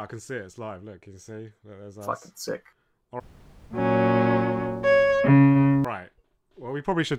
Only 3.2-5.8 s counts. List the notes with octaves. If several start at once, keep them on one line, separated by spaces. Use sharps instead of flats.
A#2 F#3 C#4
C#5
C#3